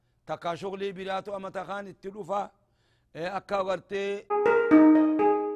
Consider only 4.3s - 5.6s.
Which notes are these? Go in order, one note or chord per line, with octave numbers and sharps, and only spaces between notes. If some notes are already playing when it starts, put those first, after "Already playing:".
Already playing: G#4
A#4
D#4
D#5
G#4